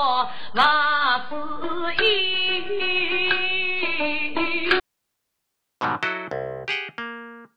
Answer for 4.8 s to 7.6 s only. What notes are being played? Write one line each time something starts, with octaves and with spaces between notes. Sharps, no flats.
G#2 B2 D#3 F#3 G3
F#3 E4 F#4 A4 D#5
C2
G4 G#4 F#5 G5
A#3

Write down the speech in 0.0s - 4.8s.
万事意，